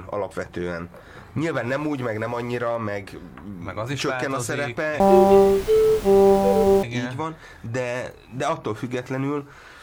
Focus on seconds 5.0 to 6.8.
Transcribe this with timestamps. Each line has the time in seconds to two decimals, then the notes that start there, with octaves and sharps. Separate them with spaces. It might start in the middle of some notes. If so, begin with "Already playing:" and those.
Already playing: G3
5.09 F#4
5.29 G4
5.67 A4
6.05 G3 G4
6.43 B4
6.54 A4
6.65 G4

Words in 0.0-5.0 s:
alapvetően. Nyilván nem úgy, meg nem annyira, meg, meg az is csökken a szerepe,